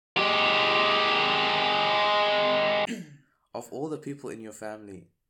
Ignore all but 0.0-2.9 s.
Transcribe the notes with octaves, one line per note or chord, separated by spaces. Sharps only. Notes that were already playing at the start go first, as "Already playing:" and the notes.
G#3 G4